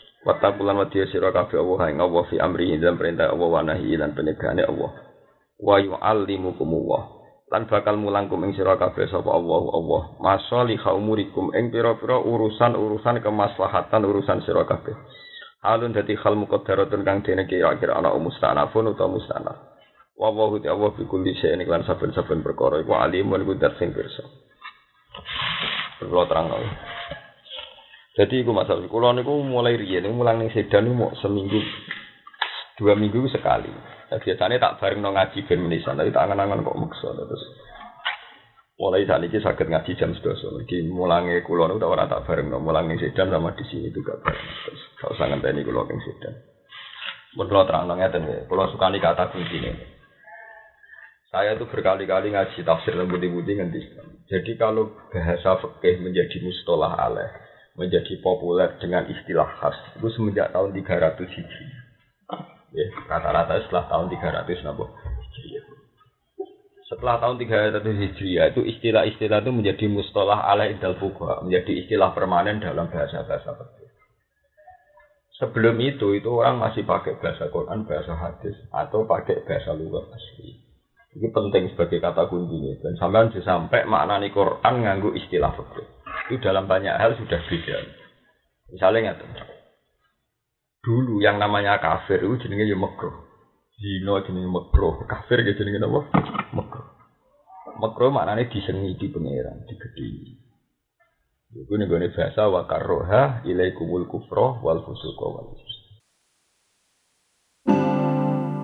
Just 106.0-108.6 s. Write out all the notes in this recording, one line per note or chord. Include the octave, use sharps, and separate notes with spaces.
D3 F3 G3 C4 D4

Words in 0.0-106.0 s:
Watakulan wadiya sira kabeh Allah ing Allah fi amri dan perintah Allah wa nahi lan Allah. Wa yu'allimukum Allah lan bakal mulangkum ing sira kabeh sapa Allah Allah. Masalihah umurikum ing pira-pira urusan-urusan kemaslahatan urusan sira kabeh halun dadi hal muqaddaratun kang dene kira-kira ana mustanafun utawa mustanaf wa wa Allah bi kulli shay'in lan saben-saben perkara iku alimun iku sing pirsa Kalau terang lho. Jadi iku masalah kula niku mulai riyen mulang ning sedan mau seminggu dua minggu sekali. Nah, biasanya tak bareng no ngaji ben menisan, tapi tak angan-angan kok maksa terus. Mulai saat ini sakit ngaji jam 11. Jadi mulangnya kulo udah orang tak bareng no mulang ning sedan sama di sini juga bareng. Terus kalau usah ngenteni kulo ning sedan. Kula terang ngeten ya, kula sukani kata kunci ini. Saya tuh berkali-kali ngaji tafsir dan budi-budi nganti. Jadi kalau bahasa fikih menjadi mustolah aleh, menjadi populer dengan istilah khas, itu semenjak tahun 300 Hijri. Ya, rata-rata setelah tahun 300 nabo. Setelah tahun 300 Hijriah itu istilah-istilah itu menjadi mustolah aleh idal fuqaha, menjadi istilah permanen dalam bahasa-bahasa fikih. Sebelum itu, itu orang masih pakai bahasa Quran, bahasa hadis, atau pakai bahasa luar asli. Ini penting sebagai kata kuncinya. Dan sampai sampai maknani Quran nganggu istilah fikih. Itu dalam banyak hal sudah beda. Misalnya nggak Dulu yang namanya kafir itu jenenge ya. Zino jenenge makruh. Kafir ya jenenge apa? Makruh. Makruh maknanya disengi di pangeran, digedhi. Iku nih gue bahasa wa karroha ilaikumul kufroh wal fusuqa wal